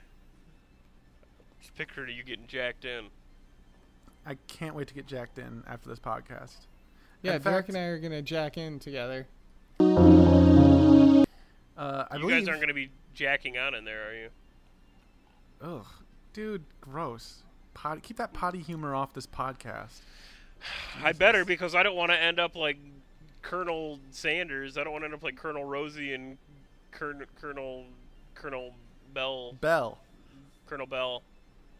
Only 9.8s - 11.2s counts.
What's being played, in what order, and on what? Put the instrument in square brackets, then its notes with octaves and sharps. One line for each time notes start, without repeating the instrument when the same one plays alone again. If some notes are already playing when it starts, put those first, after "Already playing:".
Already playing: [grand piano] F#3 [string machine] D#4
[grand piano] F2 [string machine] C#4
[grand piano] F2
C#3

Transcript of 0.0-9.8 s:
Just picture you getting jacked in. I can't wait to get jacked in after this podcast. Yeah, In Derek fact- and I are gonna jack in together.